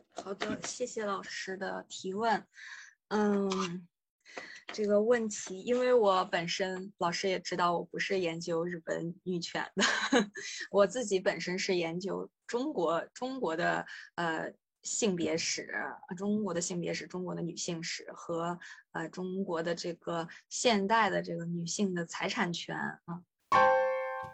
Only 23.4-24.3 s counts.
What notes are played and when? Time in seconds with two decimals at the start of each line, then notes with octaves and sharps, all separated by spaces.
23.52 C5 G5 A5 C6 C#6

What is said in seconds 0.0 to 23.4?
好的，谢谢老师的提问。嗯，这个问题，因为我本身老师也知道，我不是研究日本女权的，我自己本身是研究中国中国的呃。性别史，中国的性别史，中国的女性史和呃中国的这个现代的这个女性的财产权啊